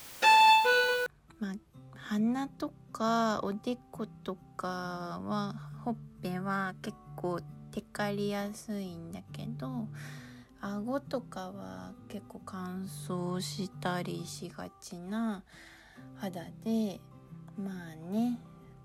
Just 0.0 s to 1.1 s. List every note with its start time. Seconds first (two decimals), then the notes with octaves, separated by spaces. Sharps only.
0.22 A5
0.65 B4